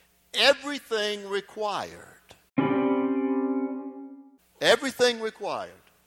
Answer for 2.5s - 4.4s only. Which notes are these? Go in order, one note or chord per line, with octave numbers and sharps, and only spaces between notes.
C4 C#4 G4 D5 B5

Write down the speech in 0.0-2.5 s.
everything required